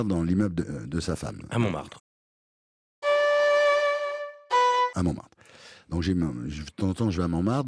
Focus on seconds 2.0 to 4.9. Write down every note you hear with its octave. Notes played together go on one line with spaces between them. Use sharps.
D5
B4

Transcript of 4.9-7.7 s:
À Montmartre. Donc, j'ai, je- de temps en temps, je vais à Montmartre.